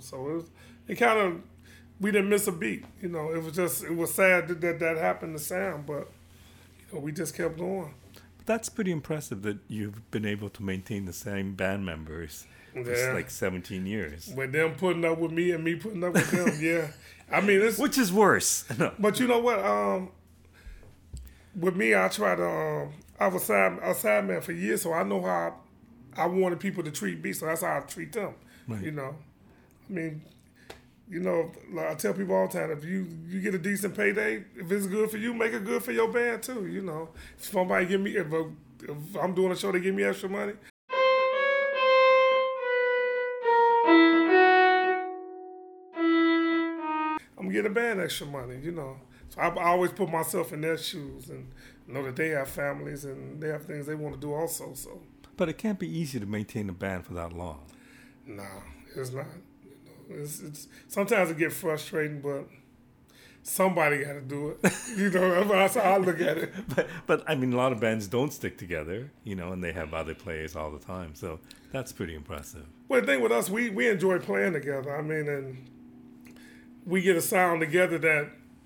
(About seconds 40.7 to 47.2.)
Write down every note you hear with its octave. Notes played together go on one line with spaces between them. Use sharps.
C5
C#5
C5
B4
A#4
E4
F#4
E4
D#4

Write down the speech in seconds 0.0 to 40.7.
So it was it kind of we didn't miss a beat, you know. It was just it was sad that that, that happened to Sam, but you know, we just kept going. That's pretty impressive that you've been able to maintain the same band members Yeah. like 17 years. With them putting up with me and me putting up with them, yeah. I mean, it's Which is worse? No. But you know what? Um, with me, I try to. Um, I was a side, a side man for years, so I know how I, wanted people to treat me. So that's how I treat them. Right. You know, I mean, you know, like I tell people all the time: if you you get a decent payday, if it's good for you, make it good for your band too. You know, if somebody give me if, a, if I'm doing a show, they give me extra money,